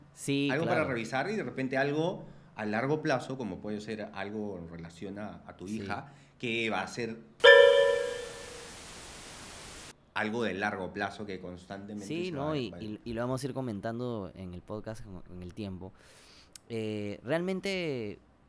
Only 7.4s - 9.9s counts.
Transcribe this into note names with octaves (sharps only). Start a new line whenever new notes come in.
A#4 B4 C#5 B5 A6 D7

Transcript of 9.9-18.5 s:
algo de largo plazo que constantemente... Sí, ¿no? y, lo vamos a ir comentando en el podcast en el tiempo. Eh, realmente